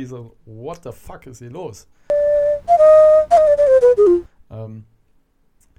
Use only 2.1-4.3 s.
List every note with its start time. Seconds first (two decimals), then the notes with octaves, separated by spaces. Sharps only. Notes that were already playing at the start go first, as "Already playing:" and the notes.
Already playing: D5
2.69 F5
2.78 D#5
3.31 F5
3.37 D#5
3.47 D5
3.58 D5
3.67 C5
3.82 B4
3.97 G#4
4.07 F4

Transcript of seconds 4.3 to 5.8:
Ähm,